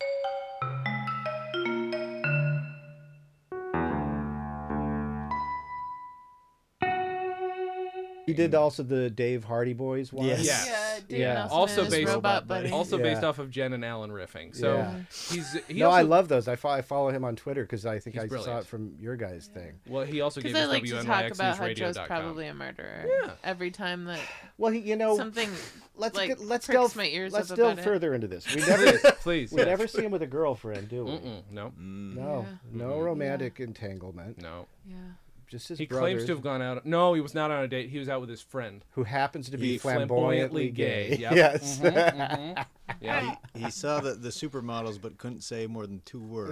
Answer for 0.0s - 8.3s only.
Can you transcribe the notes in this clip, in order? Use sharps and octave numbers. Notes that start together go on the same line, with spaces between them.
C#5
G5
C3
G#3
E6
D#5
F4
A#3
D#5
D3
F#4
E2
D2
D2
B5
F#4